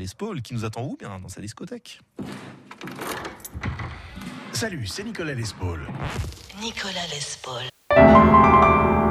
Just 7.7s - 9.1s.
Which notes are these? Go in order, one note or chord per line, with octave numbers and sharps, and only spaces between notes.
D5
E1 D2 C3 E5
C6
C6
D6
C6
D6